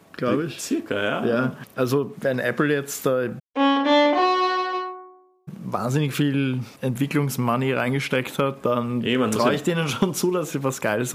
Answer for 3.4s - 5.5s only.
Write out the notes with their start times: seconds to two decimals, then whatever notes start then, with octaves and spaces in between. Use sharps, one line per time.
3.56 C#4
3.85 D4
4.14 F#4